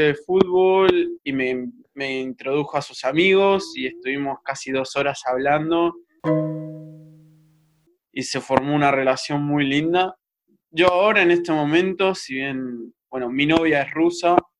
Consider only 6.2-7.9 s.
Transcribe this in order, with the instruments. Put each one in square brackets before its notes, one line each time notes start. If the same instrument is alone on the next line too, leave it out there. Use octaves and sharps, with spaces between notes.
[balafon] D#3 D#4 B4 D#5